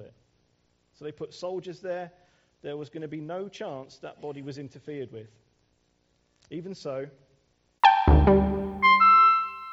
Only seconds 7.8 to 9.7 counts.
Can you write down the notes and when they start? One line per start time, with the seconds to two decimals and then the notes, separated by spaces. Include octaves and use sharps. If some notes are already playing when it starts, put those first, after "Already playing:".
7.84 G5 A5
8.08 G#1 D2
8.27 G3
8.83 C6
9.01 E6